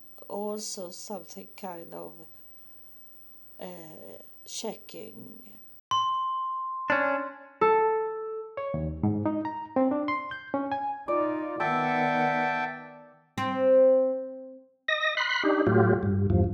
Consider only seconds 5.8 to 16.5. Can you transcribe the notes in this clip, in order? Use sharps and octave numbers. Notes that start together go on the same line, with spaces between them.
C6
C#4 D4
A4
C#5
D#2
G#2
D#4
A#5
C4
D4
C6
G6
C#4
G#5
D#4 F4 D5
D#3 B3 E5 F#5 G5 A5 E6
C4
D#5 A#6
B5 C6 F#6
D4 D#4 G4
A2 F#3 F4 G4
G2
E2 G2 F3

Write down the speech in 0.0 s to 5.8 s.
also something kind of uh, checking